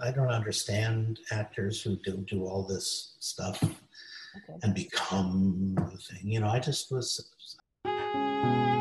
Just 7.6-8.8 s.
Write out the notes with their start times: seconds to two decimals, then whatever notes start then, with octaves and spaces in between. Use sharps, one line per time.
7.85 F#4 G#4
8.14 C#4
8.43 B2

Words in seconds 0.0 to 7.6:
I don't understand actors who do do all this stuff okay. and become the thing. You know, I just was.